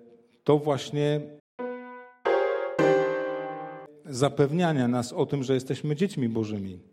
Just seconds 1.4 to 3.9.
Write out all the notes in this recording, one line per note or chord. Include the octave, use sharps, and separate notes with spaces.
B3
F4 G4 G#4 A#4 C5 C#5
D#3 E3 D4 G4 C5